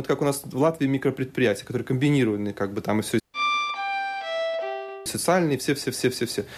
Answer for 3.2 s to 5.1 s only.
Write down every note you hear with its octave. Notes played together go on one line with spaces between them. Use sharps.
D6
G5
E5
G4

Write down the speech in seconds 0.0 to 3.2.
Это как у нас в Латвии микропредприятия, которые комбинированы, как бы там и все и